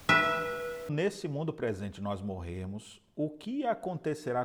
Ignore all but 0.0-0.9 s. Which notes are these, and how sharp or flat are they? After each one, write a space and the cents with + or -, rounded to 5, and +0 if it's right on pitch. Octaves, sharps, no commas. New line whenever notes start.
B4 -25 E5 +0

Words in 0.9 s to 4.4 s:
nesse mundo presente nós morrermos, o que acontecerá